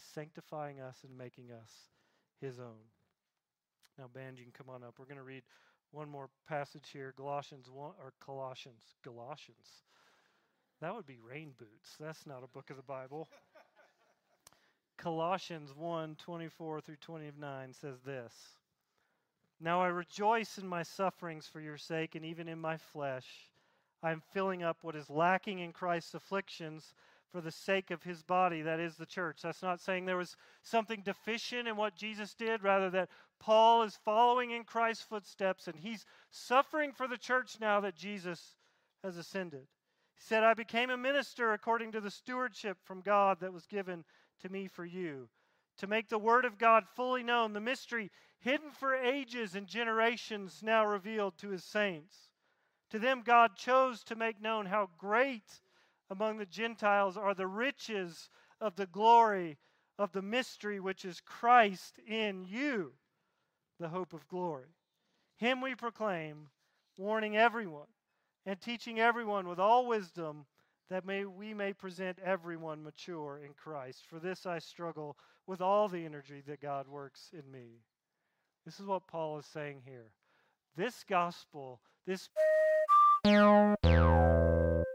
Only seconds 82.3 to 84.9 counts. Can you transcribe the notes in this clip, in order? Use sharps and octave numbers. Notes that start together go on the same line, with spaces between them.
D#5
D6
G#3 D#5
E2 C5